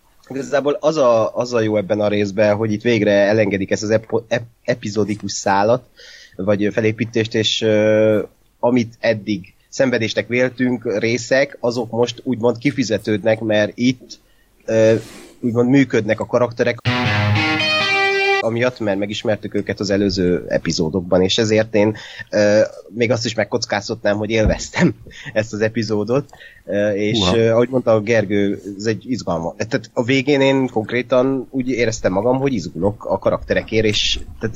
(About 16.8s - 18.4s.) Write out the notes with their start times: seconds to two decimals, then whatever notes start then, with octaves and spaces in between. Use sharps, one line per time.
16.86 B2
17.05 G#2
17.36 D#3
17.61 D#5
17.81 G4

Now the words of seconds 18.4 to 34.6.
amiatt, mert megismertük őket az előző epizódokban, és ezért én uh, még azt is megkockáztatnám, hogy élveztem ezt az epizódot, uh, és Uha. uh, ahogy mondta a Gergő, ez egy izgalma. Tehát a végén én konkrétan úgy éreztem magam, hogy izgulok a karakterekért, és tehát